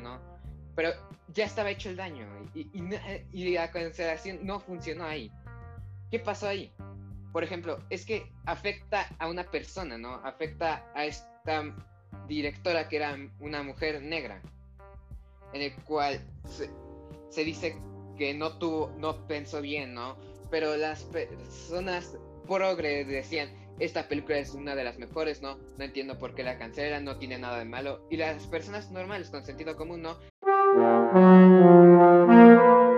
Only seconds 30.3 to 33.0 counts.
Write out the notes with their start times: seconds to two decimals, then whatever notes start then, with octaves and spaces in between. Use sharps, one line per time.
30.44 G4
30.74 A#2
31.13 F#3
31.57 F3
31.97 F3
32.26 A#3
32.56 B4